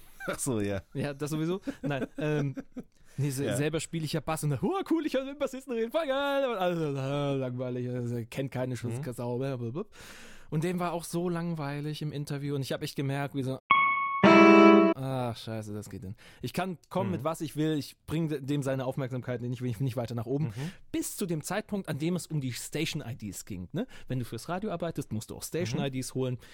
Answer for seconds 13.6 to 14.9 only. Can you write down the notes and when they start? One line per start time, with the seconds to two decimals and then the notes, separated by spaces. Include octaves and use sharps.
13.71 C#6
14.24 G3 G#3 E4 F#4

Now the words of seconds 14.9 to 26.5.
ach scheiße, das geht denn. Ich kann kommen Mhm. mit was ich will, ich bringe dem seine Aufmerksamkeit nicht, nicht, nicht weiter nach oben. Mhm. Bis zu dem Zeitpunkt, an dem es um die Station-IDs ging. Ne? Wenn du fürs Radio arbeitest, musst du auch Station-IDs holen.